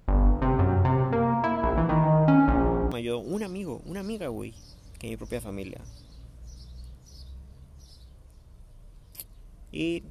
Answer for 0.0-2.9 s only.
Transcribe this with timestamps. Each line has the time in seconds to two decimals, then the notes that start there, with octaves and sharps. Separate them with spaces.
0.08 G1
0.42 C3
0.59 F#2
0.85 C3
1.13 A#3
1.44 E4
1.63 A#1
1.78 E3
1.89 D#3
2.28 C#4
2.48 A#1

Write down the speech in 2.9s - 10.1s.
me ayudó un amigo, una amiga, güey. Que mi propia familia. Y